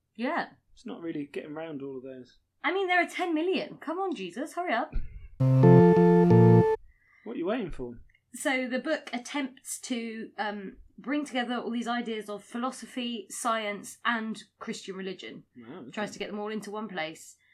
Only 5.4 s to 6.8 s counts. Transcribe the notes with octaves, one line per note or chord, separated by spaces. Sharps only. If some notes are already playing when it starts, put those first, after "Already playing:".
Already playing: C3
F3 A4
F3
A#2 A4